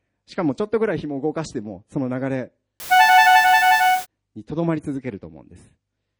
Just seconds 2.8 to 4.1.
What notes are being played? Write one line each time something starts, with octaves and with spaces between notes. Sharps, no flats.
F#5
A5
F#5
A5
F#5
A5
F#5
A5
F#5
A5
F#5